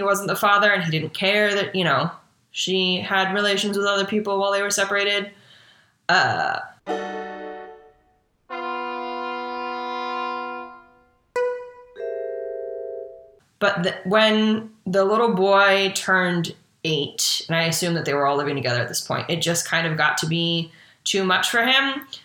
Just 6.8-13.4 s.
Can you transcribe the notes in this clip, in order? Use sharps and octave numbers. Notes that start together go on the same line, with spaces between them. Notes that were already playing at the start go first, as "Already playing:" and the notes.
G3 D#4 F#4 A4
B3 F4
B4
G4 G#4 A#4 C5 E5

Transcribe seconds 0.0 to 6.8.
wasn't the father and he didn't care that you know she had relations with other people while they were separated. Uh,